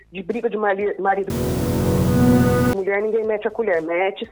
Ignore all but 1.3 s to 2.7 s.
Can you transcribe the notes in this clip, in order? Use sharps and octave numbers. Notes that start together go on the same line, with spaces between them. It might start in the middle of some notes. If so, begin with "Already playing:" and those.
Already playing: F#1 E2 B2
B3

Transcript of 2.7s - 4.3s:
e mulher, ninguém mete a colher. Mete